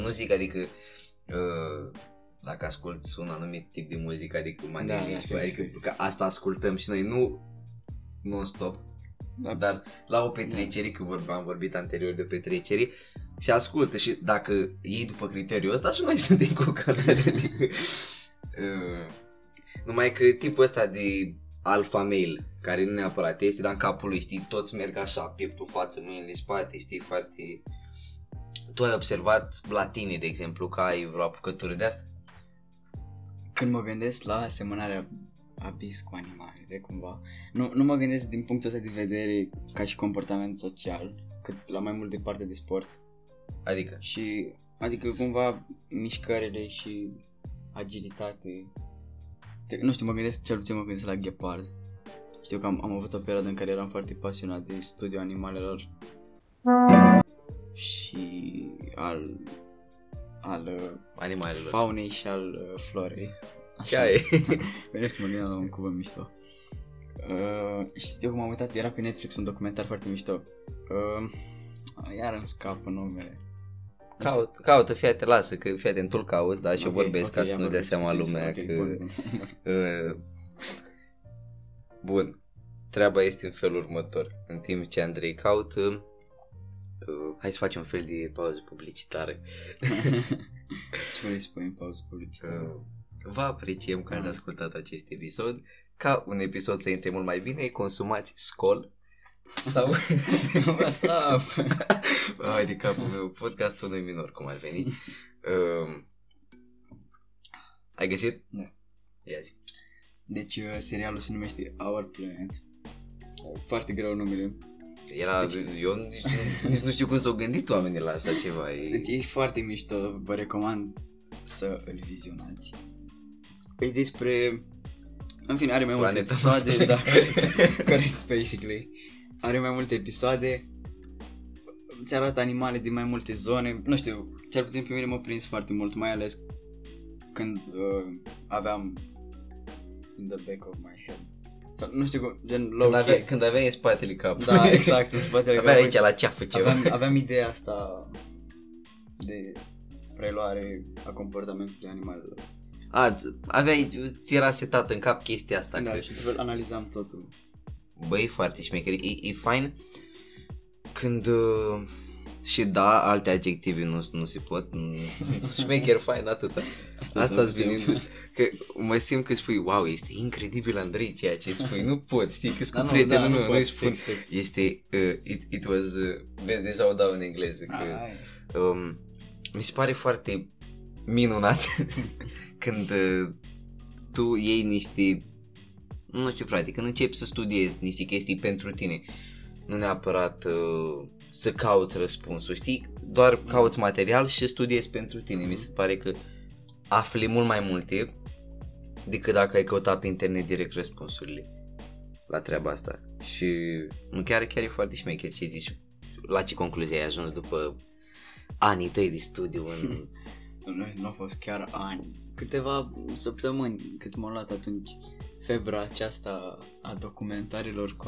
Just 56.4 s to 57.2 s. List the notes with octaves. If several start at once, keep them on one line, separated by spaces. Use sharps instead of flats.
B3
F#2 A2 D5